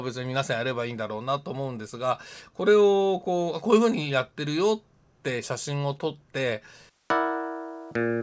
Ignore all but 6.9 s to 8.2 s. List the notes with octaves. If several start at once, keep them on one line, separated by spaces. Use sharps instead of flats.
E4 A#4 D5 F#5
A#2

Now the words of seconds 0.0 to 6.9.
別に皆さんやればいいんだろうなと思うんですが、これをこう、こういうふうにやってるよって写真を撮って、